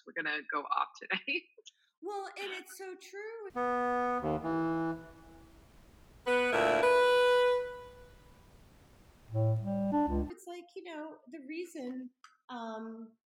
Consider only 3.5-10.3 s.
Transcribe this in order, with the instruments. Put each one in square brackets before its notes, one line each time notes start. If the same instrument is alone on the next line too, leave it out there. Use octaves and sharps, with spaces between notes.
[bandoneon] B3
D#2
E3
[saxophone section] B3 B4
D2 A#2 E4 A#4 E5
B4
[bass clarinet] A2
G3
D4
C#2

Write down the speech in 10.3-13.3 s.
It's like you know the reason, um,